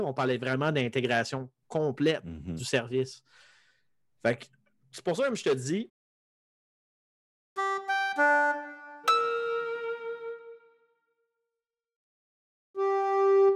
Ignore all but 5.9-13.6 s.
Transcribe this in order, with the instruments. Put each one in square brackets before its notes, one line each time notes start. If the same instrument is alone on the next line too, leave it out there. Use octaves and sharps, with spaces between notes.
[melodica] G4
G5
D4
[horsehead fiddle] A#4 [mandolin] E6
[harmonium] G4